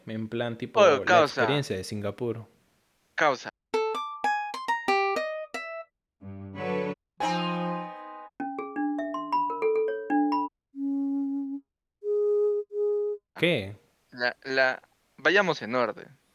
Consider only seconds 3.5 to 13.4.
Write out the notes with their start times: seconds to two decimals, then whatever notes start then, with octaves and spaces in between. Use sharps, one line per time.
3.74 A4
3.95 D6
4.24 G#5
4.54 C6
4.68 A#5
4.88 G4
5.16 D#5
5.54 E5
6.21 G2
6.55 D3 F#3 A4 B4 C#5
7.20 F3 B3 C4 D#4 G#5
8.40 C#4
8.59 G#4
8.76 D4
8.99 E5
9.14 C6
9.32 B5
9.50 A#4
9.62 A4
9.76 A4
9.88 C#5
10.10 D4
10.32 B5
10.75 C#4
12.03 G#4
12.72 G#4